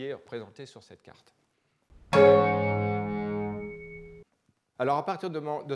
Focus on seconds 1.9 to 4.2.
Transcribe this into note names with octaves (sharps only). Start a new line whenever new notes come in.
G#2 E3 C#4 G#4 C#5 C#7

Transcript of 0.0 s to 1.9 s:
est représenté sur cette carte.